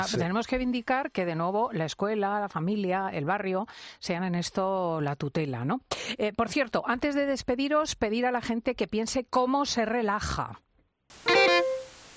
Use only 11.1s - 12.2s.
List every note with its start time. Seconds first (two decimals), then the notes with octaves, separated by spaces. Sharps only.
11.26 F4 A#4
11.35 G4 C5
11.48 F4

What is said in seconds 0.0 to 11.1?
Tenemos que vindicar que, de nuevo, la escuela, la familia, el barrio, sean en esto la tutela, ¿no? Eh, por cierto, antes de despediros, pedir a la gente que piense cómo se relaja.